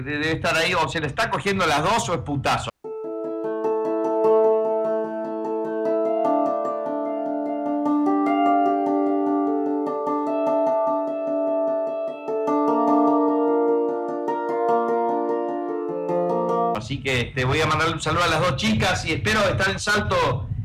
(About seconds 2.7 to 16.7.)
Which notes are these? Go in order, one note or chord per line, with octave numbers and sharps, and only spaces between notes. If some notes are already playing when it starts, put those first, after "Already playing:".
A4
E4
E4
A3
A4
E4
A4
A3
A4
A4
A3
A3
E4
A4
A3
E4
F5
D4
D4
D5
D4
F5
D4
F5
D4
D4
G4
F5
D5
G4
D4
F5
D4
A4
D4
D4
D4
E5
D4
D4
D4
E5
D4
E5
D4
E5
E5
A4
D4
A#3
D4
A#3
A#4
F4
A#4
D4
D4
A#4
F4
A#3
A#4
D4
A#4
D4
A4
F3
F3
A#3
A#3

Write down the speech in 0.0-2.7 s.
de- debe estar ahí, o se le está cogiendo las dos o es putazo.